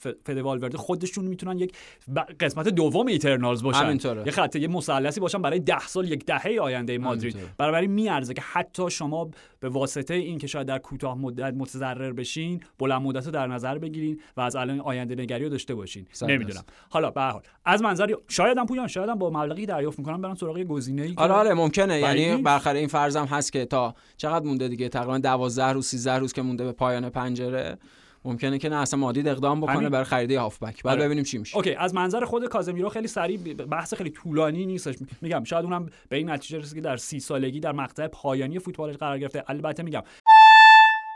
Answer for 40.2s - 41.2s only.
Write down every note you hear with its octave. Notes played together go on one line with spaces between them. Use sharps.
A5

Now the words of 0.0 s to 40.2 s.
فد والورده خودشون می‌تونن یک قسمت دوم Eternals باشن. یه خط یه مثلثی باشن برای ده سال یک دهه آینده مادرید. برای میارزه که حتی شما به واسطه این که شاید در کوتاه مدت متضرر بشین بلند مدت رو در نظر بگیرین و از الان آینده نگری رو داشته باشین. نمی‌دونم. حالا به حال. از منظر شاید هم پویان شاید هم با مبلغی دریافت می‌کنم برن سراغ گزینه‌ای آره آره ممکنه. یعنی بالاخره این فرضم هست که تا چقدر مونده دیگه؟ تقریبا 12 روز 13 روز که مونده به پایان پنجره. ممکنه که نه اصلا مادید اقدام بکنه همین. برای خرید هافبک. بعد آره. ببینیم چی میشه. اوکی از منظر خود کازمیرو خیلی سریع بحث خیلی طولانی نیستش. میگم شاید اونم به این نتیجه رسید که در سی سالگی در مقطع پایانی فوتبالش قرار گرفته. البته میگم